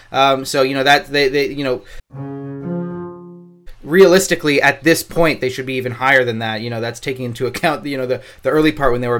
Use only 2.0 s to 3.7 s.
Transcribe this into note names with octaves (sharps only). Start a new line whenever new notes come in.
C#3
F3